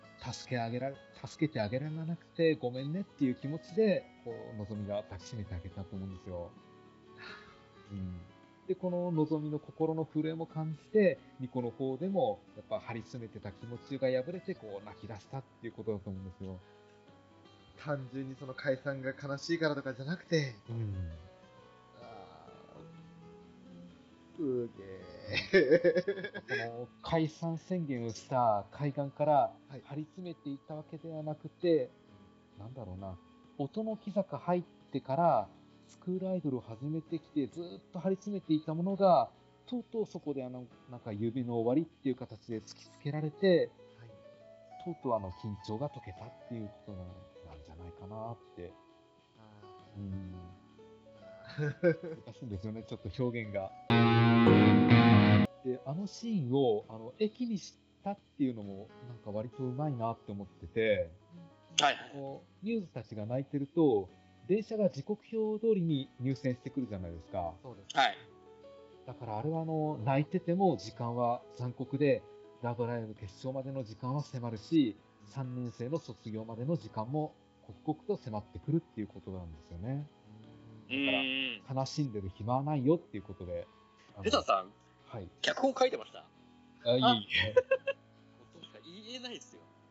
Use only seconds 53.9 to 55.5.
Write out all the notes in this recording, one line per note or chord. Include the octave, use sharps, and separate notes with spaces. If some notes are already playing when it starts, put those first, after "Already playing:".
Already playing: A#2 A#3 E4 G#4
G#2 E3 B3 F#4 A#4
A#2
G#2